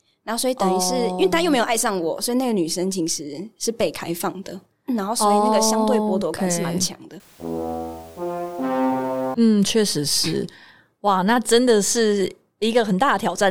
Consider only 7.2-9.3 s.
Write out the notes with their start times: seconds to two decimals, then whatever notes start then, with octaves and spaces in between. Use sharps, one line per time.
7.40 E2
8.17 F3
8.60 C3
8.92 C3